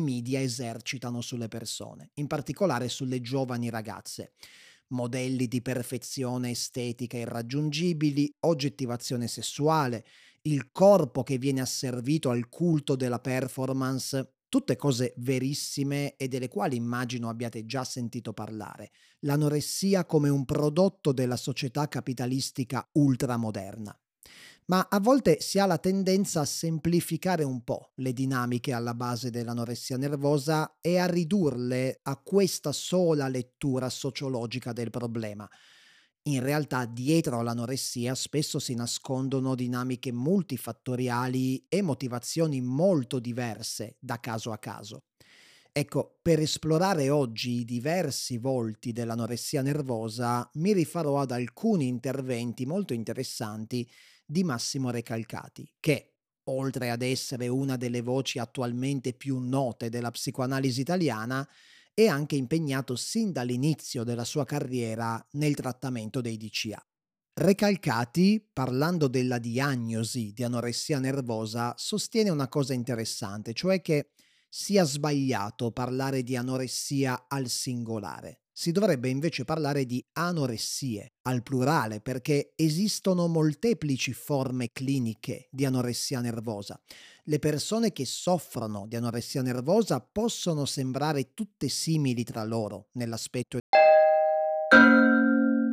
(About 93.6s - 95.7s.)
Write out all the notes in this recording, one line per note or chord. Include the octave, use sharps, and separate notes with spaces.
D#5 G5
A#3 C#4 C5 F6 G6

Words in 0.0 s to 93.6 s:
media esercitano sulle persone, in particolare sulle giovani ragazze modelli di perfezione estetica irraggiungibili, oggettivazione sessuale, il corpo che viene asservito al culto della performance, tutte cose verissime e delle quali immagino abbiate già sentito parlare. L'anoressia come un prodotto della società capitalistica ultramoderna. Ma a volte si ha la tendenza a semplificare un po' le dinamiche alla base dell'anoressia nervosa e a ridurle a questa sola lettura sociologica del problema in realtà dietro all'anoressia spesso si nascondono dinamiche multifattoriali e motivazioni molto diverse da caso a caso. Ecco, per esplorare oggi i diversi volti dell'anoressia nervosa mi rifarò ad alcuni interventi molto interessanti di Massimo Recalcati, che, oltre ad essere una delle voci attualmente più note della psicoanalisi italiana, è anche impegnato sin dall'inizio della sua carriera nel trattamento dei DCA. Recalcati, parlando della diagnosi di anoressia nervosa, sostiene una cosa interessante, cioè che sia sbagliato parlare di anoressia al singolare. Si dovrebbe invece parlare di anoressie al plurale perché esistono molteplici forme cliniche di anoressia nervosa. Le persone che soffrono di anoressia nervosa possono sembrare tutte simili tra loro nell'aspetto e